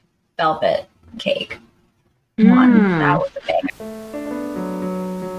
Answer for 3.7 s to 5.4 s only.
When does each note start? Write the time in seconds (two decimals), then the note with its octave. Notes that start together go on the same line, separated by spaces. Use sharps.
3.80 A3
4.14 D4
4.26 D4
4.31 B3
4.56 F#3
4.82 F#3
5.22 F#3